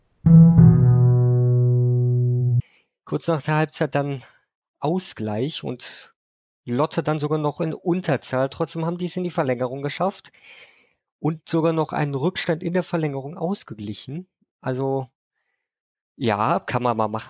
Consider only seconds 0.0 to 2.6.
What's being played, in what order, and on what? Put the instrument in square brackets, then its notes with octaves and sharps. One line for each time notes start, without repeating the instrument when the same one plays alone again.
[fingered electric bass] E3
B2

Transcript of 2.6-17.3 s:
Kurz nach der Halbzeit dann Ausgleich und Lotte dann sogar noch in Unterzahl. Trotzdem haben die es in die Verlängerung geschafft und sogar noch einen Rückstand in der Verlängerung ausgeglichen. Also, ja, kann man mal machen.